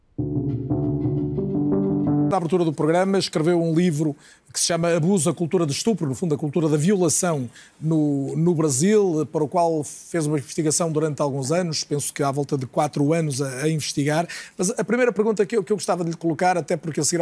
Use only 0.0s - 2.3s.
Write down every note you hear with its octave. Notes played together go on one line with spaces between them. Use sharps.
D2
C#3
C#3
D2
C#3
D2
D3
G3
D3
G3
D3
D3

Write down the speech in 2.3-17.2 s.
na abertura do programa, escreveu um livro que se chama Abuso, a cultura de estupro, no fundo, a cultura da violação no, no Brasil, para o qual fez uma investigação durante alguns anos, penso que há volta de quatro anos a, a investigar. Mas a primeira pergunta que eu, que eu gostava de lhe colocar, até porque a seguir